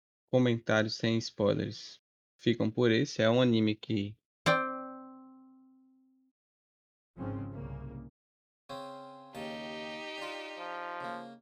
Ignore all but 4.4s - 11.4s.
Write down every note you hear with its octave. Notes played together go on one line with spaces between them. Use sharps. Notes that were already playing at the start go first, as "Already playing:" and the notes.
C4 D5 G5
G#1 G#2 C#3 F3 C4 C#4
C2 C#3 A#3
C#3 C4 C#4
D#2 C#3 D#4 G4 A5
D4 F4
F3
C#3 A#3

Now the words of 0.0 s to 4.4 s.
comentários sem spoilers ficam por esse. É um anime que,